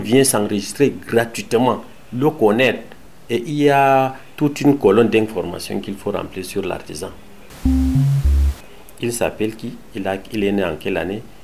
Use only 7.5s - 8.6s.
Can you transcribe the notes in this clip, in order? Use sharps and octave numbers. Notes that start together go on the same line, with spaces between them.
C#2 C4
C#3
C#2